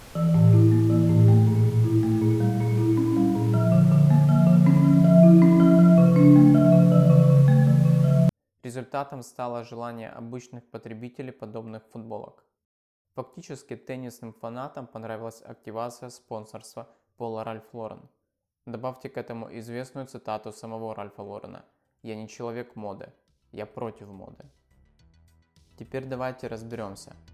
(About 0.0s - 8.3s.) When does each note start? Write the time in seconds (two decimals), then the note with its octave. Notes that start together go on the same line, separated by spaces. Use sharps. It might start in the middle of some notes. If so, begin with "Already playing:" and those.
0.15 E3
0.34 A2
0.53 E4
0.72 A#3
0.90 E3
1.09 A2
1.28 A3
1.47 A#2
1.65 A#2
1.84 E4
2.03 A3
2.22 A#2
2.40 G3
2.60 A#2
2.78 E4
2.97 C#4
3.16 G3
3.35 A#2
3.54 F3
3.72 D3
3.92 D3
4.10 A#3
4.29 F3
4.47 D3
4.66 C#4
4.85 F3
5.04 F3
5.23 E4
5.42 C#4
5.60 F3
5.79 F3
5.98 C#3
6.16 D4
6.36 A3
6.54 F3
6.72 C#3
6.92 E3
7.10 C#3
7.30 C#3
7.48 A3
7.67 E3
7.85 C#3
8.04 F3